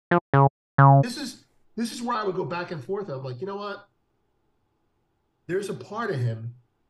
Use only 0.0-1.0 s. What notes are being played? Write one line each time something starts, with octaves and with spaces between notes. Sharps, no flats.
F3
C#3
C#3